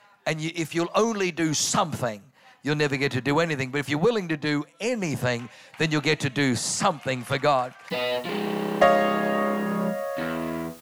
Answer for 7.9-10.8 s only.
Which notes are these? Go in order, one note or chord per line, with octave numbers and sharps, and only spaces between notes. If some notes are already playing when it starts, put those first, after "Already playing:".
B3 D#5
F3 G#3
C#5 D#5 F5
E2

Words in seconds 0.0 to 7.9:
and you, if you'll only do something, you'll never get to do anything. But if you're willing to do anything, then you'll get to do something for God.